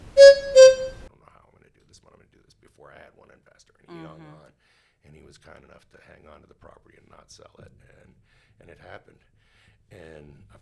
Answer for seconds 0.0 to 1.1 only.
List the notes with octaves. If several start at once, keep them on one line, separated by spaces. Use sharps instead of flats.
C#5
C5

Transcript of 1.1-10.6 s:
don't know how I'm going to do this, but I'm going to do this before I had one investor. And he hung Mm-hmm. on. And he was kind enough to hang on to the property and not sell it. And, and it happened. And I've